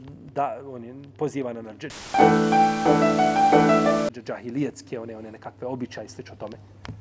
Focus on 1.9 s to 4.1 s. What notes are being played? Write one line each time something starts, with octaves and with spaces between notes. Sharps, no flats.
G5
E3 A3 D4 F#5
G5
E3 A3 D4 F#5
E5
F#5
G5
E3 A3 D4 F#5
E5
D5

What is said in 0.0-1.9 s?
da on je pozivan na